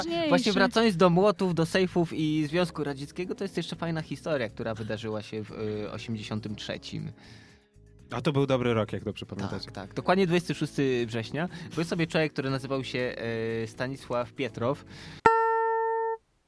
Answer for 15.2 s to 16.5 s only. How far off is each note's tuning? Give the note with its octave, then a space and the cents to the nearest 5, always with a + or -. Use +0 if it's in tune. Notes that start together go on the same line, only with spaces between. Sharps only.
A4 +45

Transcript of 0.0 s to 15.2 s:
ważniejszy. Właśnie wracając do młotów, do sejfów i Związku Radzieckiego, to jest jeszcze fajna historia, która wydarzyła się w y, 83. A to był dobry rok, jak dobrze pamiętacie. Tak, tak. Dokładnie 26 września. Był sobie człowiek, który nazywał się e, Stanisław Pietrow.